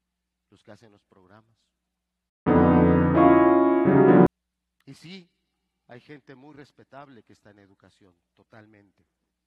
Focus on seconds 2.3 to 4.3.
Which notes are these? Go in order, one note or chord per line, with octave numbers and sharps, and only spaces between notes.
F2 D3 B3 D4 D#4
C#4 E4 F4 D#5 F5 C#6
C#3 F#3 G3 D#4
D3 F3 G3 B3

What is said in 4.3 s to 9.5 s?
Y sí, hay gente muy respetable que está en educación, totalmente.